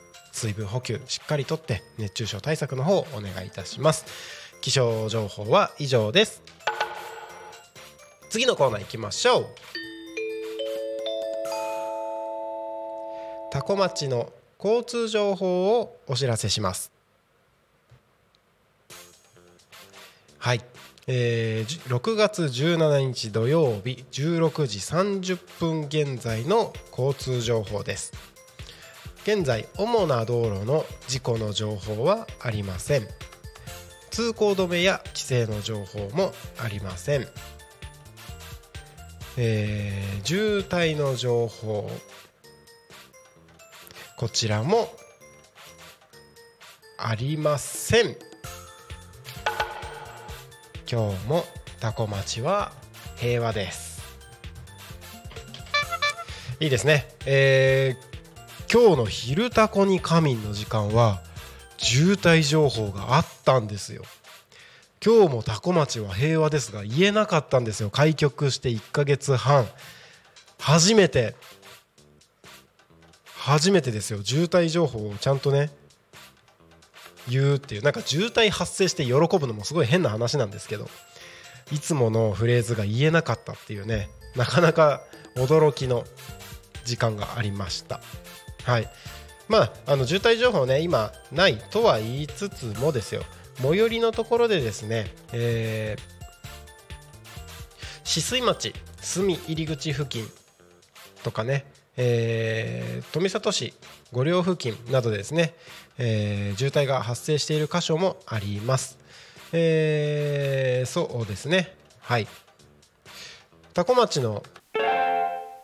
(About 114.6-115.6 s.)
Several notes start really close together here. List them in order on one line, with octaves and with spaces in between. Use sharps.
A4 C#5 F5 G5 C5